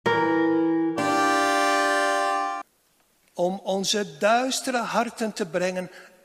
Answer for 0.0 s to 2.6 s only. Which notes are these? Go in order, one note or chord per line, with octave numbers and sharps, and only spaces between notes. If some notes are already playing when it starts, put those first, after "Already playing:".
E3 A#4
D4 F4 G4 D5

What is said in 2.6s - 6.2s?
Om onze duistere harten te brengen